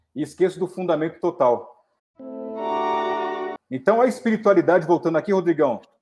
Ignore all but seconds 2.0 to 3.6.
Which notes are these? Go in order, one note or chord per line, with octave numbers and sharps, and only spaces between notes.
A3 C4 E4
D4 F#4 G4 A#5 D6